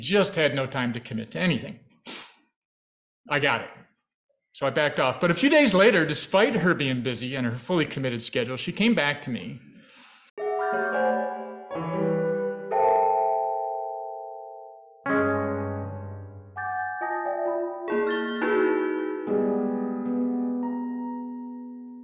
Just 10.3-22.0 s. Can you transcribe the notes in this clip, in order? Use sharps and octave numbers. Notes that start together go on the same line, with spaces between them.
G#4 E5 F#5
B5 D6 F6 G6 A6
A3 G4 C#5 G6
C5 D5 F#5 G#5 B5
E3 C#5
G3 B4
A4 A#4 C5 E5 G5 A5
G2 G#3 C#4
F#5 G#5 D6 G6 A6
F4 D#5 G#5 A5 D#6 A#6
D5 E5 G5
F4 B5
A#3 E4 G#4
F6 A6 G7
D#4 E4 F#4 G#4 B4
G3 G#3 B3 G#4
B3
A#5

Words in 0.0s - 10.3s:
just had no time to commit to anything. I got it. So I backed off. But a few days later, despite her being busy and her fully committed schedule, she came back to me